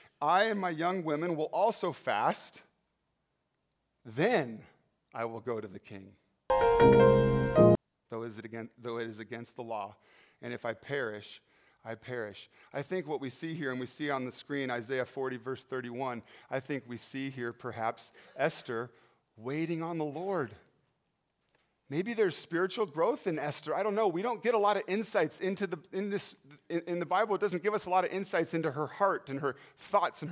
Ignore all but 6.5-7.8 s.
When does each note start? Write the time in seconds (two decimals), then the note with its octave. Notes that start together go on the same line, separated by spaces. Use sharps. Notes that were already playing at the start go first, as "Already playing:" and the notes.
Already playing: C5 G#5 A#5
6.61 A#4
6.80 C2 C3 G#3 A#4
6.93 A#4
7.00 C5
7.56 A#2 F3 G#3 F4 D#5